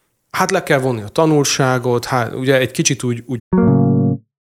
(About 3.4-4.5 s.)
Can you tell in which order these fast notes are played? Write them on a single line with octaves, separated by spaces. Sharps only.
F#3 A#3 A2 C#3